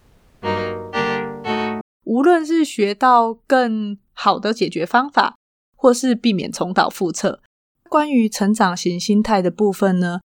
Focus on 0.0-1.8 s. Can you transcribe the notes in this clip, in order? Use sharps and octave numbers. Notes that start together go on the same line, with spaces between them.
G2 F#3 A#3 D#4
D3 G3 A#3 D4 G4 A#4
A2 A3 D#4 F#4 A4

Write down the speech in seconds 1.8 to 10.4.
无论是学到更好的解决方法，或是避免重蹈覆辙。关于成长型心态的部分呢，